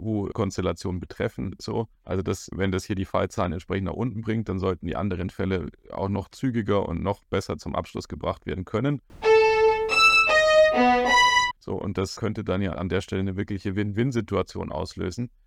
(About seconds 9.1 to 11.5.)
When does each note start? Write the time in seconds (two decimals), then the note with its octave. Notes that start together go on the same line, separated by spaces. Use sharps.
9.23 A4
9.90 E6
10.28 D#5
10.73 B3
11.10 B5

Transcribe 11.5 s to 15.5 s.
So, und das könnte dann ja an der Stelle eine wirkliche Win-Win-Situation auslösen.